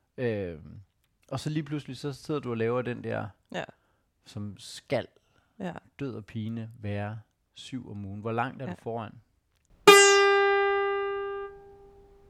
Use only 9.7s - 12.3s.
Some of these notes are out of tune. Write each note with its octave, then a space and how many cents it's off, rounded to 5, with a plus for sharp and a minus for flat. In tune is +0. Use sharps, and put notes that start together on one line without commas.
G4 +30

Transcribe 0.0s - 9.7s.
Øh, og så lige pludselig, så sidder du og laver den der, Ja. som skal Ja. død og pine være syv om ugen. Hvor langt er ja. Ja. du foran?